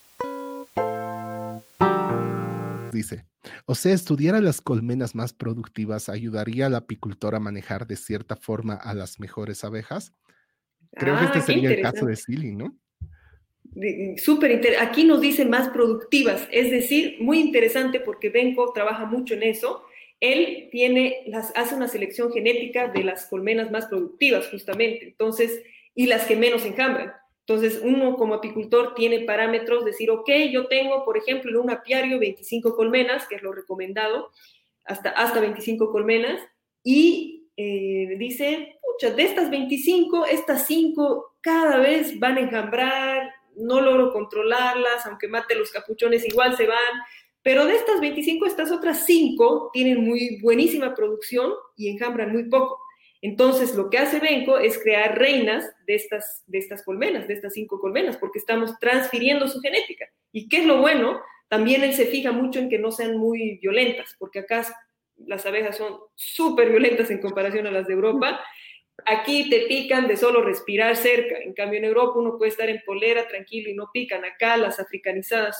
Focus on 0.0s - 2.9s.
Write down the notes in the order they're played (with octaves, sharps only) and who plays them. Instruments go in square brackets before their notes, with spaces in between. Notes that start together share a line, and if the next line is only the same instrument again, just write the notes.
[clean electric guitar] C#4 B4
[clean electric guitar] A2 F5 [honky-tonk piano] A4 C5
[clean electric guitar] D3 F3 [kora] G3 G4 [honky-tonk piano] F#4 A#5 E6
[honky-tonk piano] A#2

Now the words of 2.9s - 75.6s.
dice, o sea, estudiar a las colmenas más productivas ayudaría al apicultor a manejar de cierta forma a las mejores abejas. Creo que este ah, sería el caso de Silly, ¿no? Súper Aquí nos dice más productivas, es decir, muy interesante porque Benko trabaja mucho en eso. Él tiene, las, hace una selección genética de las colmenas más productivas, justamente, entonces, y las que menos enjambran. Entonces, uno como apicultor tiene parámetros, decir, ok, yo tengo, por ejemplo, en un apiario 25 colmenas, que es lo recomendado, hasta, hasta 25 colmenas, y eh, dice, pucha, de estas 25, estas 5 cada vez van a enjambrar, no logro controlarlas, aunque mate los capuchones, igual se van, pero de estas 25, estas otras 5 tienen muy buenísima producción y enjambran muy poco. Entonces, lo que hace Benco es crear reinas de estas, de estas colmenas, de estas cinco colmenas, porque estamos transfiriendo su genética. ¿Y qué es lo bueno? También él se fija mucho en que no sean muy violentas, porque acá las abejas son súper violentas en comparación a las de Europa. Aquí te pican de solo respirar cerca. En cambio, en Europa uno puede estar en polera tranquilo y no pican. Acá las africanizadas